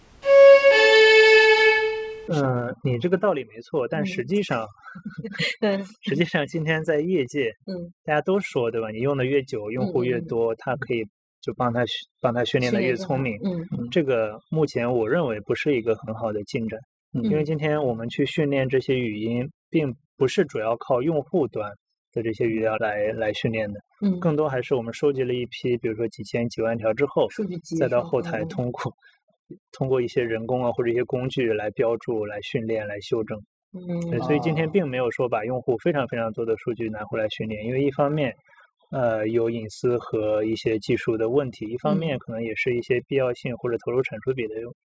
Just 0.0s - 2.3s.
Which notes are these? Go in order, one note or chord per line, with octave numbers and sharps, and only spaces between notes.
C#5
A4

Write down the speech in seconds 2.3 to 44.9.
嗯，你这个道理没错，但嗯实际上，嗯实际上今天在业界，嗯，大家都说，对吧？你用的越久，用户越多，它可以就帮他训帮他训练的越聪明。嗯这个目前我认为不是一个很好的进展，嗯因为今天我们去训练这些语音，并不是主要靠用户端的这些语料来来训练的，嗯，更多还是我们收集了一批，比如说几千几万条之后，数据集再到后台嗯通过通过一些人工啊或者一些工具来标注、来训练、来修正。嗯所以今天哦并没有说把用户非常非常多的数据拿回来训练，因为一方面，呃，有隐私和一些技术的问题；一方嗯面可能也是一些必要性或者投入产出比的一些